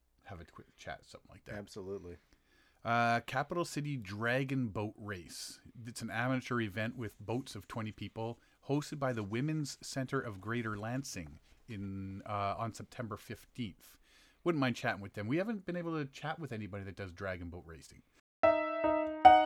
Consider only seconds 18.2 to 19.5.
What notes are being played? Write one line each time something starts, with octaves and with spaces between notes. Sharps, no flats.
D#4 E5
D#4
D#4 F#5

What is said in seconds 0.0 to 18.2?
have a quick chat, something like that. Absolutely. Uh, Capital City Dragon Boat Race. It's an amateur event with boats of 20 people, hosted by the Women's Center of Greater Lansing in uh, on September 15th. Wouldn't mind chatting with them. We haven't been able to chat with anybody that does dragon boat racing.